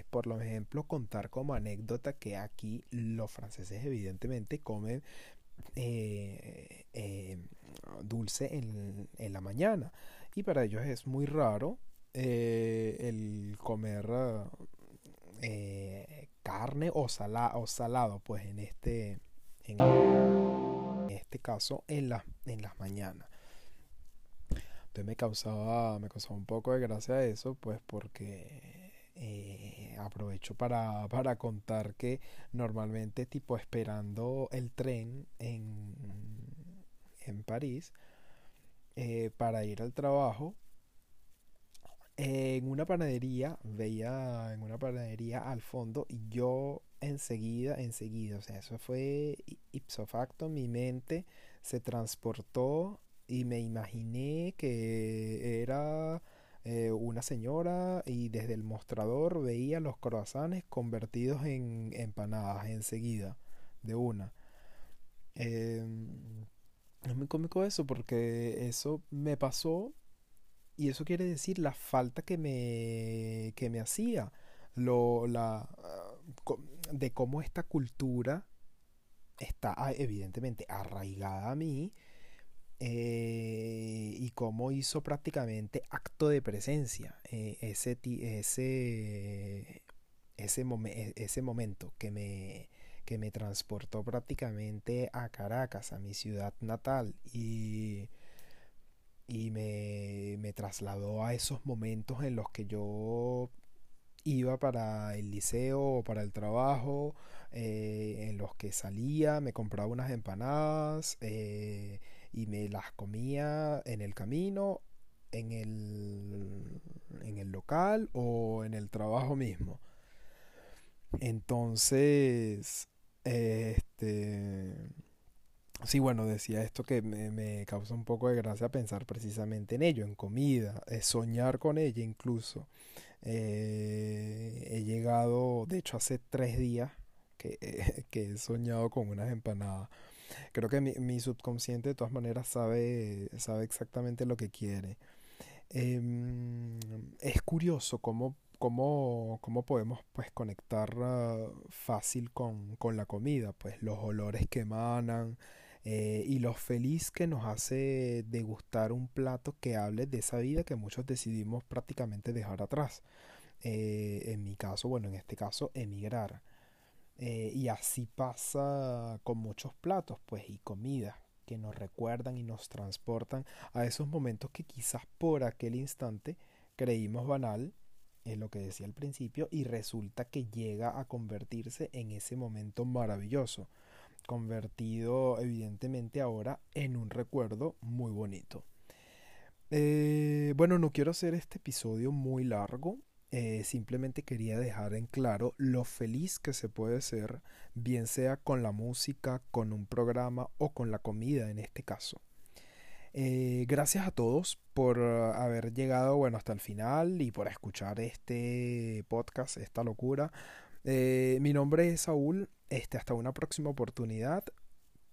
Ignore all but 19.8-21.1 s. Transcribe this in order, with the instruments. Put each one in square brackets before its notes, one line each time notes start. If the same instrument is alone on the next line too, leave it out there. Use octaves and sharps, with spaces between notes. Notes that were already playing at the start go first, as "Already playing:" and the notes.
Already playing: [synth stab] C2 C3 F3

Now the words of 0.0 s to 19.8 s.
Por ejemplo, contar como anécdota que aquí los franceses evidentemente comen eh, eh, dulce en, en, la mañana. Y para ellos es muy raro eh, el comer carne o, sala, o salado, pues en este, en